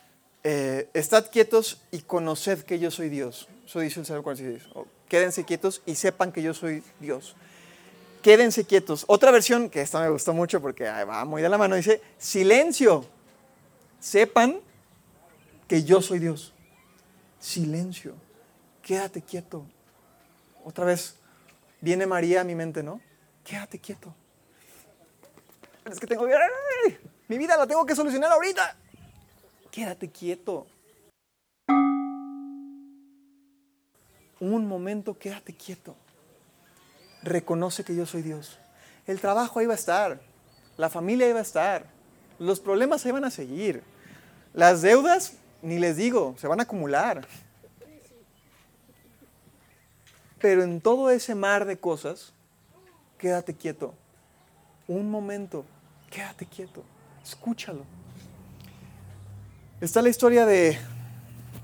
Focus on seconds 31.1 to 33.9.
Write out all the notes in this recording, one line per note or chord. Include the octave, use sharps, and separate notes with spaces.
C#4 F#5 G5 D6 D#6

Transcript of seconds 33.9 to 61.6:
Un momento, quédate quieto. Reconoce que yo soy Dios. El trabajo ahí va a estar. La familia ahí va a estar. Los problemas ahí van a seguir. Las deudas, ni les digo, se van a acumular. Pero en todo ese mar de cosas, quédate quieto. Un momento, quédate quieto. Escúchalo. Está la historia de